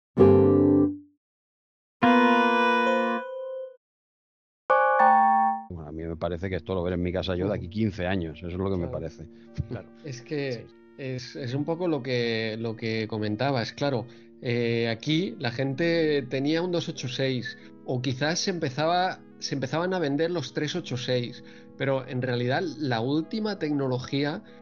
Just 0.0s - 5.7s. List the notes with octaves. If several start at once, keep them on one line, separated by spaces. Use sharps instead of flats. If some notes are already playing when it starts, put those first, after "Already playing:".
G2 D3 A#3 C4 G4 G#5
A#3 B3 F4 B4
C5
C5 D5 G#5 C#6 D6 F#6
A3 G5 A#5 C#6 A6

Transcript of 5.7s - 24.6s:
Bueno, a mí me parece que esto lo veré en mi casa yo de aquí 15 años. Eso es lo que me parece. Claro. Es que es, es, un poco lo que, lo que comentabas. Claro, eh, aquí la gente tenía un 286 o quizás se, empezaba, se empezaban a vender los 386, pero en realidad la última tecnología